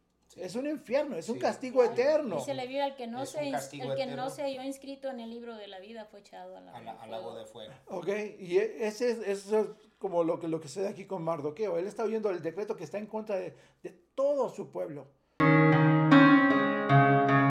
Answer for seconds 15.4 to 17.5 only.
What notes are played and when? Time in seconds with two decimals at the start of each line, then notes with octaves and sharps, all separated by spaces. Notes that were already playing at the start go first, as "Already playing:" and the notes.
Already playing: D#3 C#4
15.72 D#3
16.11 C4 C#4
16.50 G#3
16.89 C#3
17.28 C#3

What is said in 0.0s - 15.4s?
Es un infierno, es un Sí. castigo Claro. eterno. Dice la Biblia, el que no, Es se, el que no se halló inscrito en el libro de la vida fue echado a la, Al, al fuego. lago de fuego. Ok, y e- ese es, eso es como lo que, lo que se da aquí con Mardoqueo. Él está oyendo el decreto que está en contra de, de todo su pueblo.